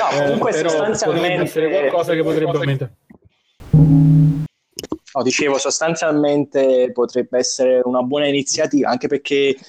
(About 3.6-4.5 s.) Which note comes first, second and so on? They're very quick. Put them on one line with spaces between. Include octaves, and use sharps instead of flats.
D#3 C4 C#4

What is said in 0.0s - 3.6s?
No, comunque eh, però sostanzialmente- potrebbe essere qualcosa che potrebbe aumentare.